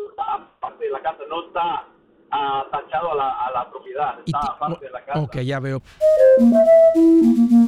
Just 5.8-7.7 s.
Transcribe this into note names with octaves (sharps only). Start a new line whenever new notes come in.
D#5
C5
A#3
E5
E5
E4
A#3
A#3
A#3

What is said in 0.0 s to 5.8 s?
está parte de la casa, no está tachado a la, a la propiedad, está parte de la casa. Ok, ya veo